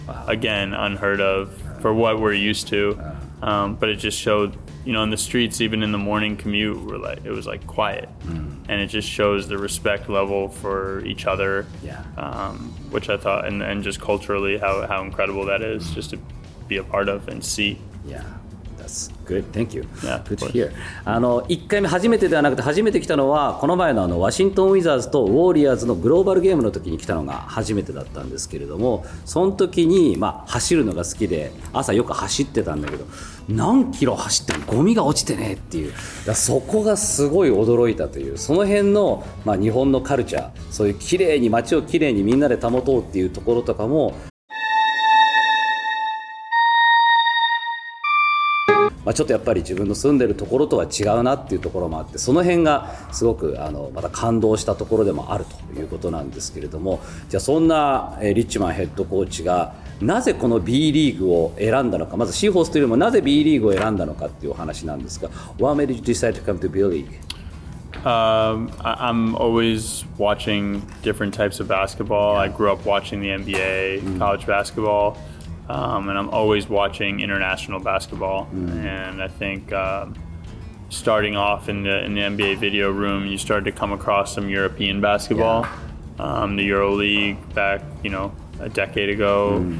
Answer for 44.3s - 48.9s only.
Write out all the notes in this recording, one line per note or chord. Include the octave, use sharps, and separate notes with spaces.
A5 A#6
A#5
D6
G#4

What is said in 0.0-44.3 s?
again unheard of for what we're used to. Um, but it just showed, you know, in the streets, even in the morning commute, we're like it was like quiet, and it just shows the respect level for each other Yeah. um, which I thought, and, and just culturally, how, how incredible that is just to be a part of and see. Yeah, that's good. Thank you. Yeah, good to hear. あの1回目初めてではなくて初めて来たのはこの前のあのワシントン・ウィザーズとウォーリアーズのグローバルゲームの時に来たのが初めてだったんですけれどもその時に、まあ、走るのが好きで朝よく走ってたんだけど 何キロ走ってもゴミが落ちてねっていうそこがすごい驚いたというその辺の、まあ、日本のカルチャーそういう綺麗に街を綺麗にみんなで保とうっていうところとかも、